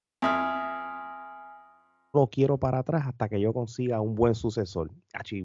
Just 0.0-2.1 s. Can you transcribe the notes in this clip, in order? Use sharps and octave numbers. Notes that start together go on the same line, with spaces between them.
F2 E4 G#5 D#6 F6